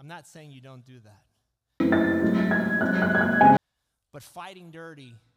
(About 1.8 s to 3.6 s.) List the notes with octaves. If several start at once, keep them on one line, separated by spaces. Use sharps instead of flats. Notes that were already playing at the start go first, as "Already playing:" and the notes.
Already playing: F#2 E3 A3 C4
A6
G#2 F#3 A3
G#6
G#2 F#3 C4 F#6
F#6
G#6
F#6
C#3 G#3 C4 G#5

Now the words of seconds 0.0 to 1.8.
I'm not saying you don't do that.